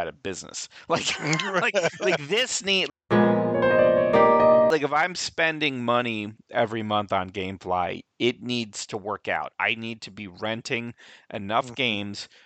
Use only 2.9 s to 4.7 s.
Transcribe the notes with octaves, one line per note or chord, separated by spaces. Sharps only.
A#2 F3 G#3 B3
C#5
C5
D#5
D5
C#5
A#3 D#4 G4 D5
D#5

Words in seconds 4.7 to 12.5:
like if I'm spending money every month on GameFly it needs to work out. I need to be renting enough Mhm. games